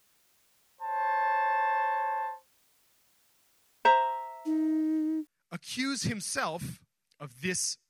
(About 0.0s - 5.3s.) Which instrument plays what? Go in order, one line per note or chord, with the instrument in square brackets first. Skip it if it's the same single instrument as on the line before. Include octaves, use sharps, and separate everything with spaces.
[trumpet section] C5 C#5 A5
[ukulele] C5 E5 A#5
[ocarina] D#4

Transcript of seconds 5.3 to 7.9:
accuse himself of this